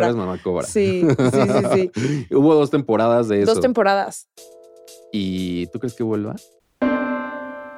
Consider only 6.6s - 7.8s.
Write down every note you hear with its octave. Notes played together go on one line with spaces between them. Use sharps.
C4 D4